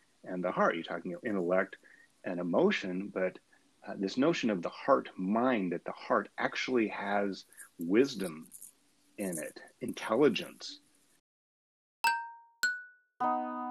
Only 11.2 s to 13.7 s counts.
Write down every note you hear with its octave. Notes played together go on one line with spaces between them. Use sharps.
A#5 G6
F#6
B3 D#4